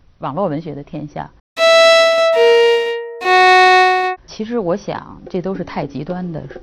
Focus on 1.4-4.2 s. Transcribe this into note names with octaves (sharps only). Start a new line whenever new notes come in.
E5
A#4
F#4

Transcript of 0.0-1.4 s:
网络文学的天下。